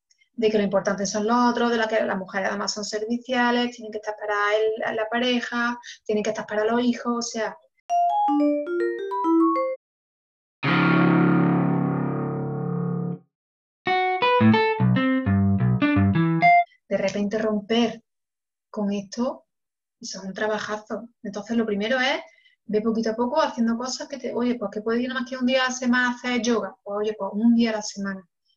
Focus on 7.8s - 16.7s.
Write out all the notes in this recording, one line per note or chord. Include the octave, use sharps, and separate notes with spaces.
F5
G#5
D4
D5
F4
A#4
G4
B5
E4
C#6
C5
C#3 F3
F#4
B4
A2
A4
B1
C4
G2
B1
D4
G2
E3
F5